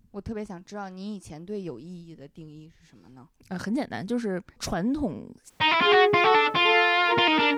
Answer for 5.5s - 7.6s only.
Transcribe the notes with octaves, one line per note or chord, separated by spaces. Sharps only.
D#4
E4
F4 G#4
F#4
F4
F#4 A4
D4
F4
A4
A#4
F4
D#4
D4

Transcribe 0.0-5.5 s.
我特别想知道您以前对有意义的定义是什么呢？呃，很简单，就是传统